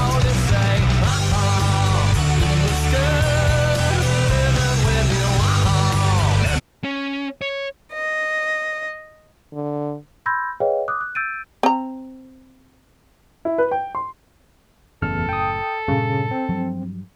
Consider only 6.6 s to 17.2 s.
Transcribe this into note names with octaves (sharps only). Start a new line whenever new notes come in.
C#4
C#5
D#5
D3
B5 C6 E6 G6 G#6 A#6
G#4 B4 C#5 D#5 F5 G5
D6 D#6 F#6
F#6
E6 G6 A6 D7 D#7
C4 A#5
E4
B4
G5
C6
F#1 E2 A2 C#4 A4 F6
G5 D#6
G2 A#2 C#3
C4
G2 F3 F#3